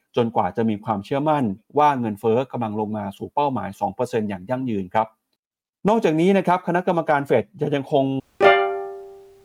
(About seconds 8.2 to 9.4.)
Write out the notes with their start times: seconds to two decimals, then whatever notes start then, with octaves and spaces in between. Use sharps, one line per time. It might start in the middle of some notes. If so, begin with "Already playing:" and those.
8.41 G4 D5 F5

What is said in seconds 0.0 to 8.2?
จนกว่าจะมีความเชื่อมั่น ว่าเงินเฟอ้อกำลังลงมาสู่เป้าหมาย 2%อย่างยั่งยืนครับ นอกจากนี้นะครับคณะกรรมการเฟดจะยังคง